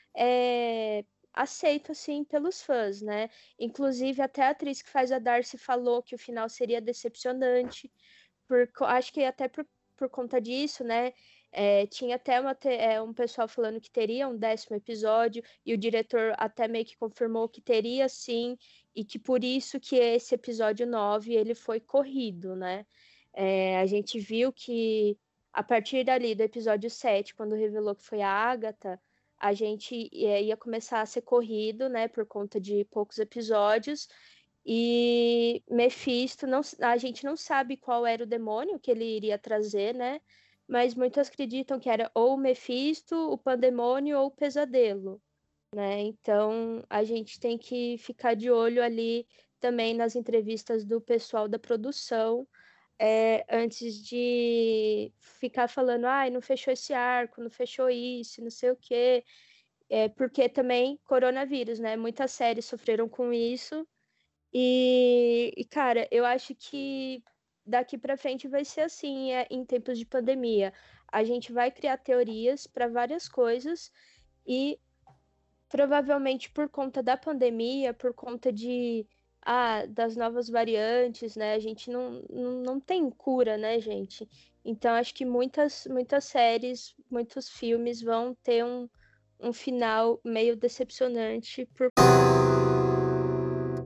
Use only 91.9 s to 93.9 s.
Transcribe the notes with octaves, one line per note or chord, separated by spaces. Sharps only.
E2 C3 F#3 B3 D#6